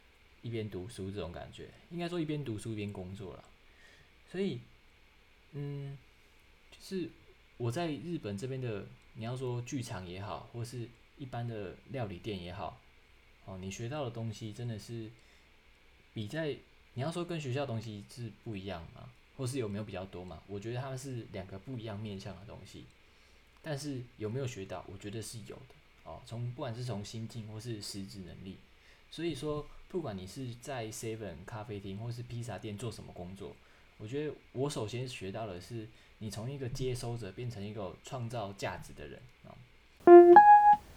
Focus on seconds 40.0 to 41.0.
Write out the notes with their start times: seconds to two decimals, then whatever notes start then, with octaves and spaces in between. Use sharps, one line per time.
40.07 F4
40.36 G#5